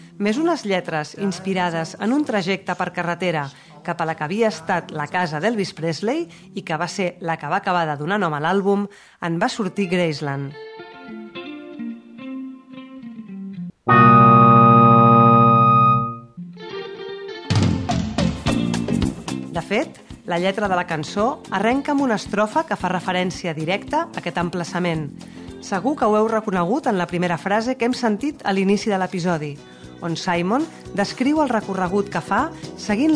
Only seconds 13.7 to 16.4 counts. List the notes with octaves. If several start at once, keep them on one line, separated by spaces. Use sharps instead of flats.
C2 A#2 F#4 D#6